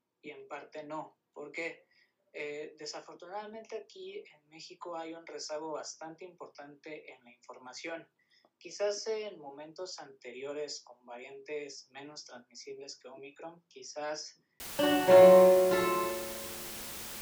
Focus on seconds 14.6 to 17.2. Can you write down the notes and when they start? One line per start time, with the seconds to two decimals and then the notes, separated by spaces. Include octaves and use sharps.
14.79 D4 F#4
15.07 F#3 A3 F4
15.71 F4 A4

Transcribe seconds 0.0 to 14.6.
y en parte no, porque eh, desafortunadamente aquí en México hay un rezago bastante importante en la información. Quizás en momentos anteriores con variantes menos transmisibles que Omicron, quizás